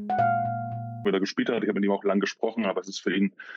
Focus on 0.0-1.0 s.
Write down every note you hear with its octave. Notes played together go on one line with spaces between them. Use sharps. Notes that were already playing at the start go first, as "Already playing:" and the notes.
Already playing: G#3
F#5
A#2 F5
A#2
A#2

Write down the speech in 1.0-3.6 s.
wieder gespielt hat. Ich habe mit ihm auch lang gesprochen, aber es ist für ihn